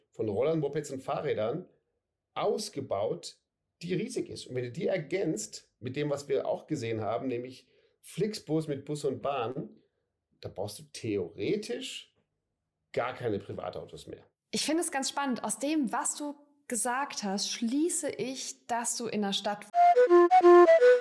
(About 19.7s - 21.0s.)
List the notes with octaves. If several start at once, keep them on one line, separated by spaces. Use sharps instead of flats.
F5
B4
F4
F#5
F4
E5
B4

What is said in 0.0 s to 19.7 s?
von Rollern, Mopeds und Fahrrädern ausgebaut, die riesig ist. Und wenn du die ergänzt mit dem, was wir auch gesehen haben, nämlich Flixbus mit Bus und Bahn, da brauchst du theoretisch gar keine Privatautos mehr. Ich finde es ganz spannend. Aus dem, was du gesagt hast, schließe ich, dass du in der Stadt